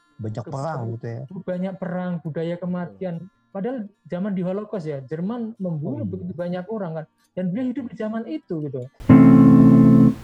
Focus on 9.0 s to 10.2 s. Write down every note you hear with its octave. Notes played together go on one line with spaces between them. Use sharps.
C3 E3 A3 C4 C#4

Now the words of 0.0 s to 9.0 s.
Banyak perang gitu ya. banyak perang, budaya kematian. Padahal zaman di Holocaust ya, Jerman membunuh Oh, iya. begitu banyak orang kan. Dan beliau hidup di zaman itu gitu.